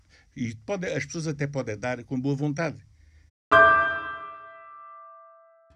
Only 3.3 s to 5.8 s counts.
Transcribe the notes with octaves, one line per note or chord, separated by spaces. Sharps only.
E5 D6 G6